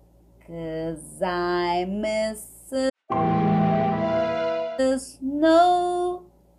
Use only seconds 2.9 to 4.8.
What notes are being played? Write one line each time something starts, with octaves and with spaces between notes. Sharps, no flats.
D#1 A2 E3 G#3 G4 E5 C6
E4 B4 F5